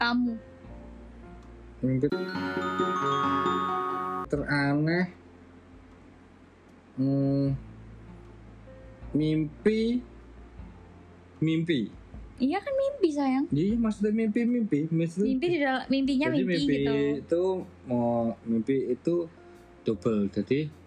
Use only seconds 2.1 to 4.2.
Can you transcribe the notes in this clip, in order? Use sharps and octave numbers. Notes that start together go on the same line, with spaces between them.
F#3 F6
F#6
F#2
F6
F#3
D#6
F#3 D#6
C#6
C#3 D#6
C#6
F#2
F#3 D#6
F#4
F#4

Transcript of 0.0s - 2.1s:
kamu. mimpi